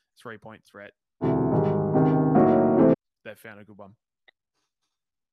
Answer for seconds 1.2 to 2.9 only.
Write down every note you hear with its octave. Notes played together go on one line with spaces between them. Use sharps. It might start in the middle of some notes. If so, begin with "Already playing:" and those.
Already playing: E1 D2 C3 E3
G#2 D#3 G3
C#2 C3 D#3
A2 F#3 A#3 D#4 F#4
C3 E3 A3 C4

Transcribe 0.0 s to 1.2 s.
three-point threat,